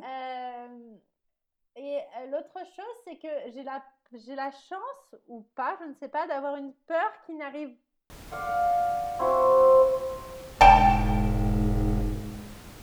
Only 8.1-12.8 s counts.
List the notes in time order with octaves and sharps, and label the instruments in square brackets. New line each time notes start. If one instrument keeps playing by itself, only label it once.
[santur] D5 F5 F#5
C4 E4 F#4 C5
[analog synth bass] E1 [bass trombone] G#2 [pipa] G5 A5